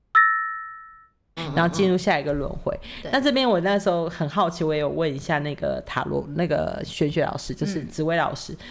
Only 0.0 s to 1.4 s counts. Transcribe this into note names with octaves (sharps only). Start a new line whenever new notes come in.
E6 A6 A#6